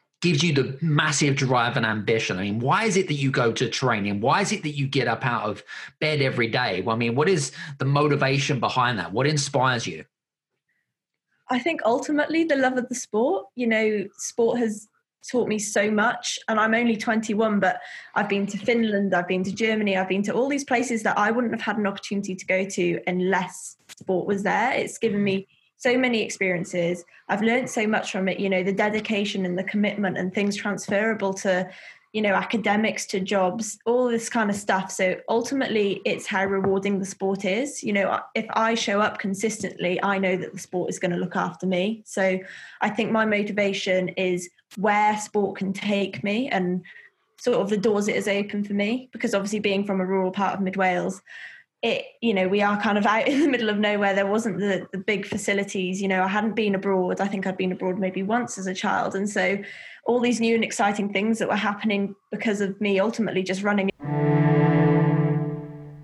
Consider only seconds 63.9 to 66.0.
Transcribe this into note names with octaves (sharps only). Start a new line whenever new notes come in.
D3 E3